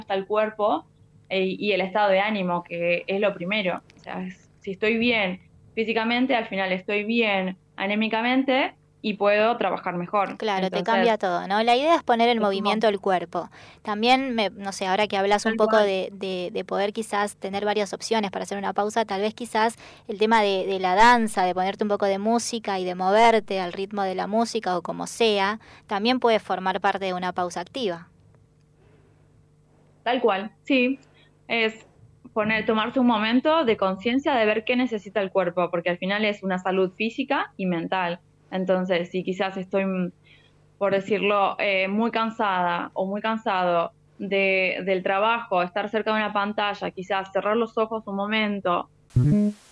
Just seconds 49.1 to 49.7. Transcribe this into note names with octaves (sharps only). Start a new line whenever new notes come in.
B2
D3
G#3